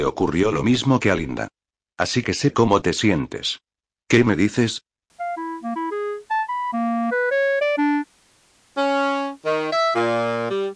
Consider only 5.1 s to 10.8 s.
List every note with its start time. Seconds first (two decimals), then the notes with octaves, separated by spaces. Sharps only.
5.20 F5
5.37 E4
5.63 A#3
5.76 E4
5.91 G#4
6.31 A5
6.49 B5
6.73 A#3
7.12 B4
7.31 C#5
7.61 D5
7.78 D4
8.76 C#4
9.45 D#3
9.72 E5
9.95 A#2
10.50 G3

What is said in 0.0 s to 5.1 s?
ocurrió lo mismo que a Linda. Así que sé cómo te sientes. ¿Qué me dices?